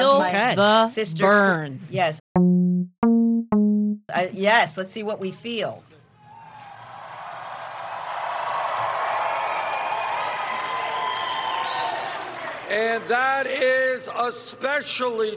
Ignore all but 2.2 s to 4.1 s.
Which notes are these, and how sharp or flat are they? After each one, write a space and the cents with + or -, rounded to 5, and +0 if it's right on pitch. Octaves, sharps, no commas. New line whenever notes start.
F3 +45
A#3 -20
G#3 +10